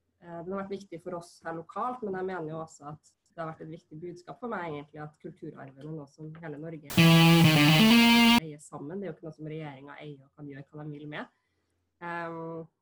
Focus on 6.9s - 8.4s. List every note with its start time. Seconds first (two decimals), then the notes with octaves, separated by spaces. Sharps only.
6.98 E3
7.45 D#3
7.56 D3
7.68 D#3
7.80 A3
7.91 A#3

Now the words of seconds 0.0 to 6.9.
den har vært viktig for oss her lokalt, men jeg mener jo også at det har vært et viktig budskap for meg egentlig at kulturarven er noe som hele Norge